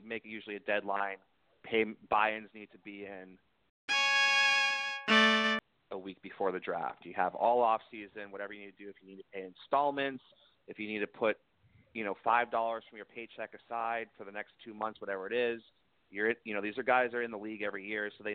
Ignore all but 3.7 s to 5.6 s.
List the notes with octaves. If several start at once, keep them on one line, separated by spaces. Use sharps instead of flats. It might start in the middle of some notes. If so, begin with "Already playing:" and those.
C#5 G#5
A3 D5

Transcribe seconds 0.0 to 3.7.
make usually a deadline. Pay buy-ins need to be in